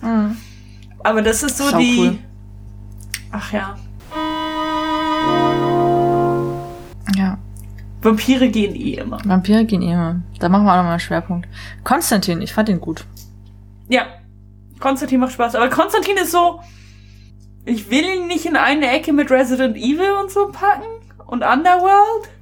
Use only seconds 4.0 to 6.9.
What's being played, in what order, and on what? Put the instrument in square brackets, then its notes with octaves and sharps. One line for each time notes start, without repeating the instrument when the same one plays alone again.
[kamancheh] D#4 B5
[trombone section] C#3 A#3 F4